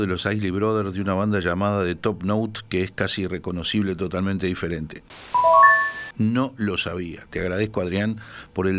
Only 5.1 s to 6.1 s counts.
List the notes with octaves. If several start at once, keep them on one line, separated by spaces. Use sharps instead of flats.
B5
E5
C#6
A6